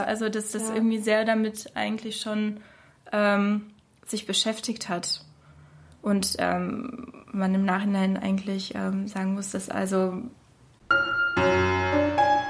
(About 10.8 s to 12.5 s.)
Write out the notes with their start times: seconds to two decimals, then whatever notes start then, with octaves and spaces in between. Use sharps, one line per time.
10.91 F6
11.37 F#2
11.92 D4
12.18 G#5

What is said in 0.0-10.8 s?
Also dass das ja. irgendwie sehr damit eigentlich schon ähm, sich beschäftigt hat. Und ähm, man im Nachhinein eigentlich ähm, sagen muss, dass also